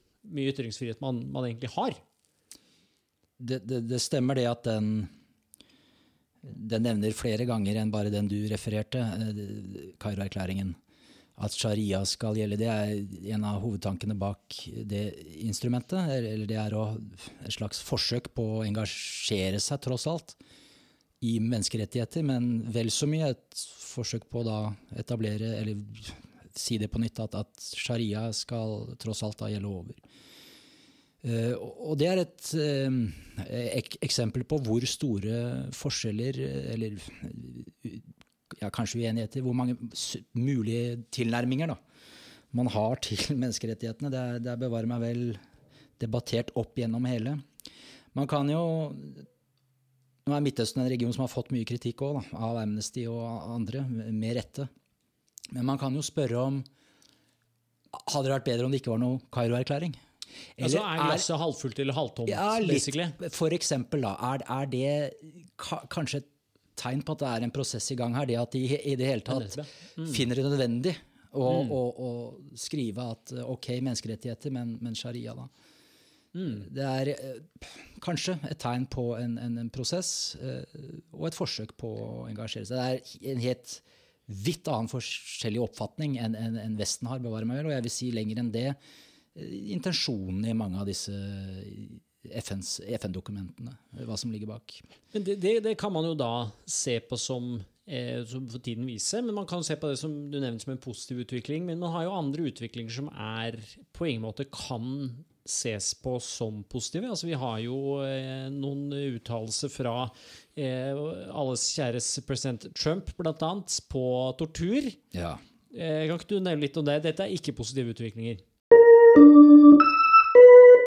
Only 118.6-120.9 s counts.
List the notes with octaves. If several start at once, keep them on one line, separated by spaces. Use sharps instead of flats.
A#4
D4
E6
B4